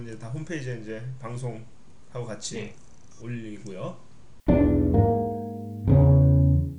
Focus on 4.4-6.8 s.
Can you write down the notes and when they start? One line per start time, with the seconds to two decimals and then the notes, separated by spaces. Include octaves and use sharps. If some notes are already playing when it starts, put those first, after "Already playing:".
4.48 B1 E2 D4
4.94 G#2 A#3
5.87 E2 C#3 C#4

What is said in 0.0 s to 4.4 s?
이제 다 홈페이지에 이제 방송하고 같이 예, 올리고요.